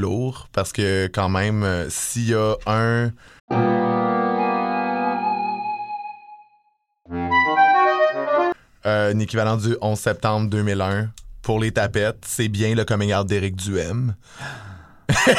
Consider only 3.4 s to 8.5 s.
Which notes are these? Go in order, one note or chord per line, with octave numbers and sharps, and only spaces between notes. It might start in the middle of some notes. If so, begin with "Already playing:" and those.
A#2 G3 A#3 B3 G4
G#5
F2
B5
D#3
G5
F#4
D#5
D#5
C#3
D4
F4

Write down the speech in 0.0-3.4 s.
lourds parce que, quand même, euh, s'il y a un,